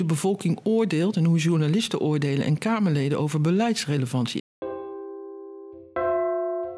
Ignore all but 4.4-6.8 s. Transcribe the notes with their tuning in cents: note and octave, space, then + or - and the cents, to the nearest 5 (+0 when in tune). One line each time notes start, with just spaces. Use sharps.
E4 +0 G4 +15 C5 +0
F4 +45 C5 +0 E5 +15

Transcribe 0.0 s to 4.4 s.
de bevolking oordeelt en hoe journalisten oordelen en Kamerleden over beleidsrelevantie.